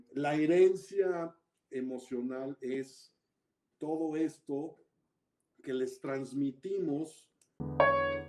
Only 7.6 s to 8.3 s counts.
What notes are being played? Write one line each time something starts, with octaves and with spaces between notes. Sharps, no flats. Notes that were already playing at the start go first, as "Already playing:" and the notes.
Already playing: E2 D3 G#3 B3
C#5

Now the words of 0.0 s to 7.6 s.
la herencia emocional es todo esto que les transmitimos,